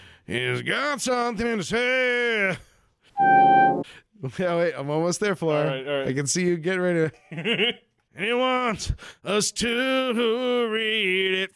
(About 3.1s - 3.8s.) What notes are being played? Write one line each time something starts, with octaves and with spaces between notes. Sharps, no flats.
D2 C#3 F3 G5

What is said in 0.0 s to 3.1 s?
He's got something to say.